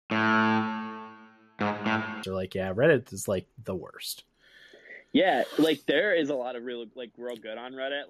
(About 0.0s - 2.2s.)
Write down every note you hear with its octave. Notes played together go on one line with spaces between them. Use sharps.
A2
G#2
A2